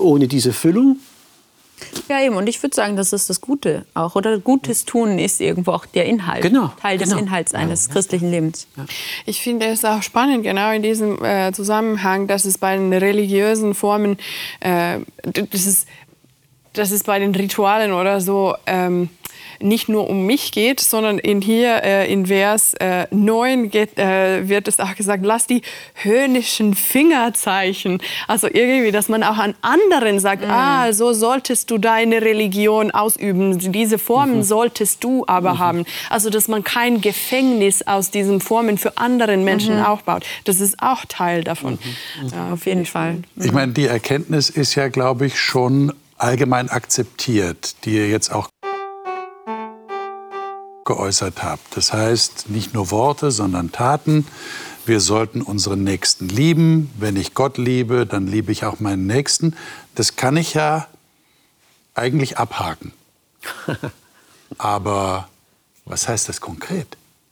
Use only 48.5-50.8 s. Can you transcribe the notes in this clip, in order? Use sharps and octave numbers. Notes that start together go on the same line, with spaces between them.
G4
F#4
A3
G4
G4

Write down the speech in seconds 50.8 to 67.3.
geäußert habt. Das heißt, nicht nur Worte, sondern Taten. Wir sollten unseren Nächsten lieben. Wenn ich Gott liebe, dann liebe ich auch meinen Nächsten. Das kann ich ja eigentlich abhaken. Aber was heißt das konkret?